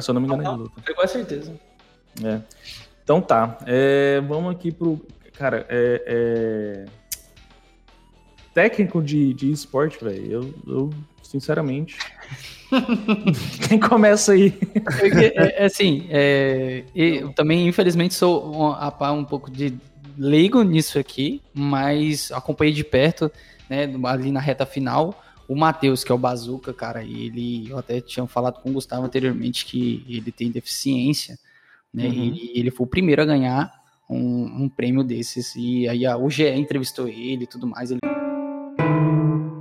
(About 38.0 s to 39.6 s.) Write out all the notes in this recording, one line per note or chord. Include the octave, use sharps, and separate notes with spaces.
C#4 D4
D3 D#3 E4 B4